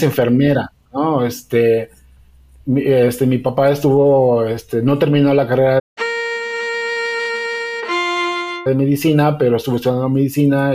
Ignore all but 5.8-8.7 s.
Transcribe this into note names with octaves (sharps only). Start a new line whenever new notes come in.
A#4
F4 F5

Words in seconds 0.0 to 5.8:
enfermera, ¿no? Este, mi, este, mi papá estuvo, este, no terminó la carrera